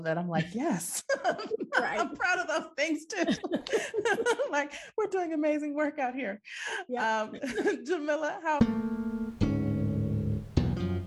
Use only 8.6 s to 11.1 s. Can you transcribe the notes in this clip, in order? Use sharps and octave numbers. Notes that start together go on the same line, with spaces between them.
A3 A#3
D1 G#2 C#4
B1 E2 A#2
F#2 F3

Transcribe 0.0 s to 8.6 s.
that. I'm like, yes, Right. I'm proud of those things too. like, we're doing amazing work out here. Yeah. Um, Jamila, how